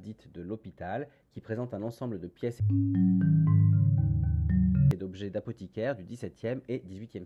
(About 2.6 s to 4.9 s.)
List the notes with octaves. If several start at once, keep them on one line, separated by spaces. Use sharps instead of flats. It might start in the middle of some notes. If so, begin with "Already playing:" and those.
Already playing: G#2
C#4
F#3
D#3
G#2
C#3
D#2
D#2
F#3
C#3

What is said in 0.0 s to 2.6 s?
dite de l'hôpital, qui présente un ensemble de pièces